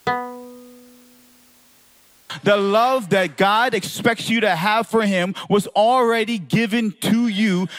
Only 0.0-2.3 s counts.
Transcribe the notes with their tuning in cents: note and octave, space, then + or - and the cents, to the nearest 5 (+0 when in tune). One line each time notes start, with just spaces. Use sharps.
B3 +0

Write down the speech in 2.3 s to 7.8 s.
The love that God expects you to have for Him was already given to you